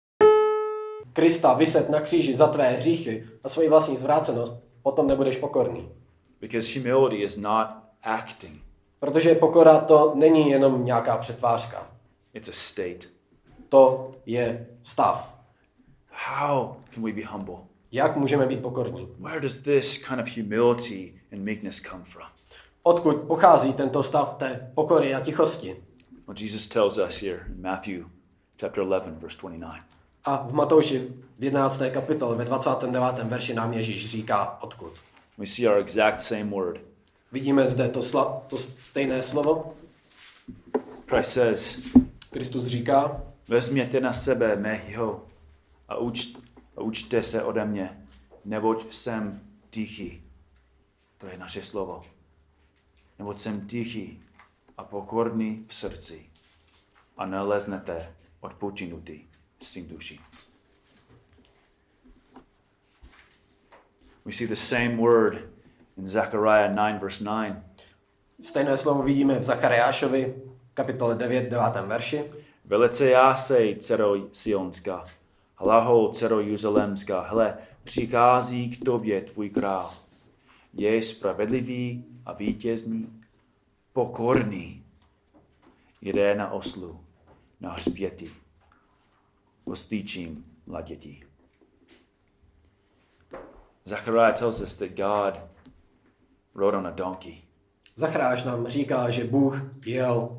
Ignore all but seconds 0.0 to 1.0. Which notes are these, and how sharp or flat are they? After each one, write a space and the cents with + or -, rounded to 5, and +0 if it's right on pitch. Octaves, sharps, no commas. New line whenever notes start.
A4 -45